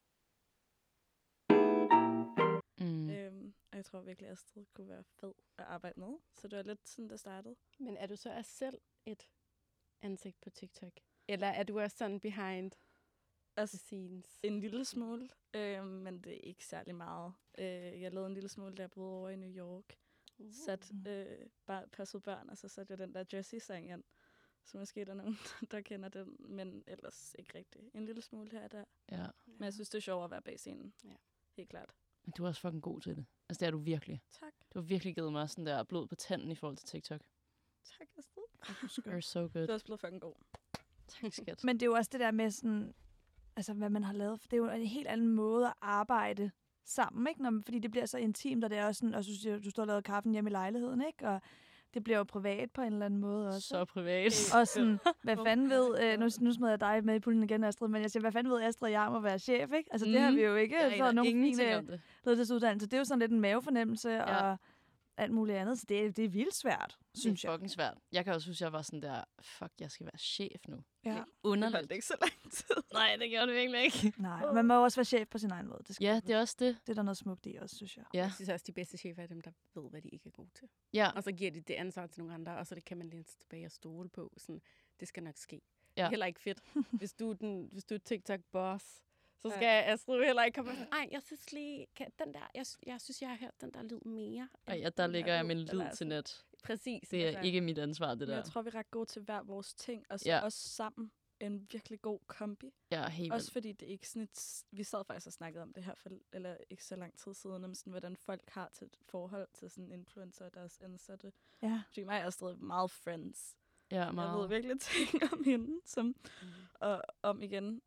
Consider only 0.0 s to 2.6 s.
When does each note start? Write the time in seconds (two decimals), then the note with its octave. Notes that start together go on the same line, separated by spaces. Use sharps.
1.50 A3 B3 D#4 E4 G4 G#4
1.91 A#2 E4 G4 A#5
2.37 E2 G3 A#4 C6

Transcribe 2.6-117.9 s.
Mm. Øhm, og jeg tror virkelig, at Astrid kunne være fed at arbejde med. Så det var lidt sådan, det startede. Men er du så også selv et ansigt på TikTok? Eller er du også sådan behind the Altså, scenes? En lille smule, øh, men det er ikke særlig meget. Øh, jeg lavede en lille smule, da jeg boede over i New York. Uh. Sat, øh, bare passede børn, og så satte jeg den der Jessie-sang ind. Så måske er der nogen, der kender den, men ellers ikke rigtigt. En lille smule her og der. Ja. Men jeg synes, det er sjovt at være bag scenen. Ja. Helt klart. Men du er også fucking god til det. Altså, det er du virkelig. Tak. Du har virkelig givet mig sådan der blod på tanden i forhold til TikTok. Tak, Astrid. You're so Du good. er også blevet fucking god. Tak, skat. Men det er jo også det der med sådan, altså hvad man har lavet. For det er jo en helt anden måde at arbejde sammen, ikke? Når, fordi det bliver så intimt, og det er også sådan, og så du, du står og laver kaffen hjemme i lejligheden, ikke? Og det bliver jo privat på en eller anden måde også. Så privat. Og sådan, hvad fanden ved, øh, nu, nu smider jeg dig med i puljen igen, Astrid, men jeg siger, hvad fanden ved Astrid, jeg at være chef, ikke? Altså, det har Mhm. vi jo ikke. Jeg så aner nogle ingenting fine om det. er jo sådan lidt en mavefornemmelse, Ja. og alt muligt andet, så det, er- det er vildt svært, synes det er jeg. fucking svært. Jeg kan også huske, at jeg var sådan der, fuck, jeg skal være chef nu. Ja. Det Underligt. holdt ikke så lang tid. Nej, det gjorde det virkelig ikke. Nej, man må jo også være chef på sin egen måde. Det, skal, Ja, det er også det. det er der noget smukt i også, synes jeg. Ja. Jeg synes også, de bedste chefer er dem, der ved, hvad de ikke er gode til. Ja, Og så giver de det ansvar til nogle andre, og så det kan man sig tilbage og stole på. Sådan, det skal nok ske. Ja. Det er heller ikke fedt, hvis du er, den, hvis du er TikTok-boss. Så skal Ja. Astrid heller ikke komme og jeg synes lige, kan, den der, jeg, jeg synes, jeg har hørt den der lyd mere. og ja, der den lægger jeg lyd." min Eller lid sådan. til net. Præcis. Det er altså. ikke mit ansvar, det Men der. jeg tror, vi er ret gode til hver vores ting, og så Ja. også sammen en virkelig god kombi. Ja, helt Også fordi det er ikke sådan et... Vi sad faktisk og snakkede om det her for eller ikke så lang tid siden, om sådan, hvordan folk har til et forhold til sådan influencer og deres ansatte. Ja. Fordi mig og Astrid er meget friends. Ja, Jeg ved meget. virkelig ting om hende, som, Mhm. og om igen.